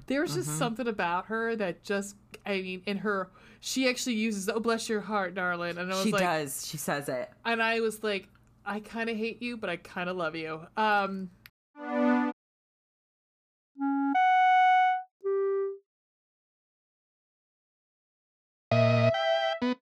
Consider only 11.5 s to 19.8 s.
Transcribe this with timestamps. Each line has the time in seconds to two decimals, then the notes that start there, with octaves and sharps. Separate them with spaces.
11.74 B3 D4
13.78 C#4
14.15 F#5
15.25 G4
18.71 A#2 D#5 E5
19.14 G5
19.62 B3